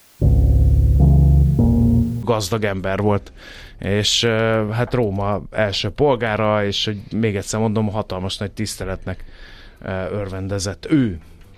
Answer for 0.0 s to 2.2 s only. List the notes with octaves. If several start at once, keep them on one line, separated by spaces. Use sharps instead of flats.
G#1 C#2
C#2 C#3 E3
E1 A#1 A#2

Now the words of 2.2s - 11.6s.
gazdag ember volt és hát Róma első polgára, és hogy még egyszer mondom, hatalmas nagy tiszteletnek örvendezett ő.